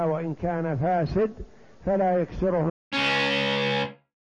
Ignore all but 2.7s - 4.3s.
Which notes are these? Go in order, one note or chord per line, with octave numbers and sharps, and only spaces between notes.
C#2 C#4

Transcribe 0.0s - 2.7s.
وإن كان فاسد فلا يكسره